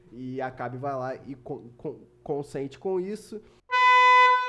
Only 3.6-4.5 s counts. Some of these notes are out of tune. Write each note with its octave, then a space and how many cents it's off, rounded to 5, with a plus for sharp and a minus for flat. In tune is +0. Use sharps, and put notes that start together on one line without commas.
B4 +25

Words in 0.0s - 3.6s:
E Acabe vai lá e con- con- consente com isso.